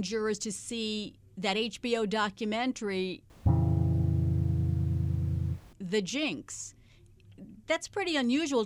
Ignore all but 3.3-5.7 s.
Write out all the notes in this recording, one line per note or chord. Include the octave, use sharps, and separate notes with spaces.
F2 A#2 C#3 E3